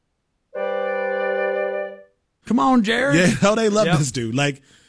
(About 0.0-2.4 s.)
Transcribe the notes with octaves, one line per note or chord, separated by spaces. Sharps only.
G3 G4 B4 C5 D5